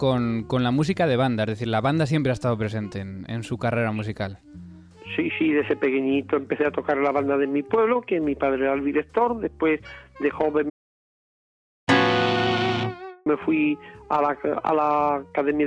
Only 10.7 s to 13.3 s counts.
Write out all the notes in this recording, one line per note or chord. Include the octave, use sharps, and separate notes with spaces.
A2 F3 B3 C#4 F#4 B4